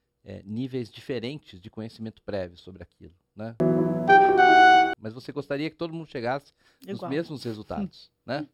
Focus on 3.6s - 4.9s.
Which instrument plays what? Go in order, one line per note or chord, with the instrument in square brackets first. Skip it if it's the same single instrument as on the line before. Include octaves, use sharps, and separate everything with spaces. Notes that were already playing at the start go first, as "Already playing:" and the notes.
Already playing: [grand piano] E3 F#3 B3
E4
[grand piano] G4 [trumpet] G5
[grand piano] F#4
[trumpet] F#5
[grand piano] E4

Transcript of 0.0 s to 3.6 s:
é, níveis diferentes de conhecimento prévio sobre aquilo, né?